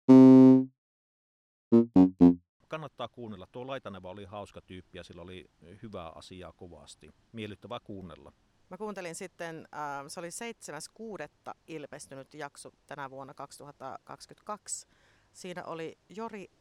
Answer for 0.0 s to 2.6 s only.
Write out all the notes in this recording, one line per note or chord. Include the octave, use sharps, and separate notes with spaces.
C3
A#2
F#2
F2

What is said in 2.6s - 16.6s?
Kannattaa kuunnella. Tuo Laitaneva oli hauska tyyppi ja sillä oli hyvää asiaa kovasti. Miellyttävää kuunnella. Mä kuuntelin sitten, äh, se oli 7.6. ilmestynyt jakso tänä vuonna 2022. Siinä oli Jori